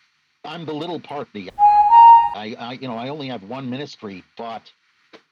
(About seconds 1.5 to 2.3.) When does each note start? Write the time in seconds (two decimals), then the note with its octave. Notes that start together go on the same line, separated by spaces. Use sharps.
1.59 G#5
1.90 A#5